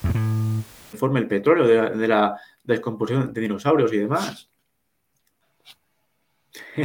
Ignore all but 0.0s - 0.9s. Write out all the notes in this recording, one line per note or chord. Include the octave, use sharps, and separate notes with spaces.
E2
G2
A2